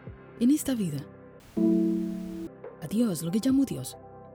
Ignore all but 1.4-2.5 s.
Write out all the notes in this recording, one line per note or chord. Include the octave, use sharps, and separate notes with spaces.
F#3 A3 E4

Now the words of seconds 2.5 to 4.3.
a Dios, lo que llamo Dios,